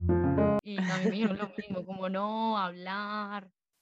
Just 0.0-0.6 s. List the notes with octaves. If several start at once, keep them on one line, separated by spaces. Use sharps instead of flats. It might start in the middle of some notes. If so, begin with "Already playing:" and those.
Already playing: F2
F3
C#3
G#3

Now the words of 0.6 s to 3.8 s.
Y también me dijeron lo mismo, como no, hablar,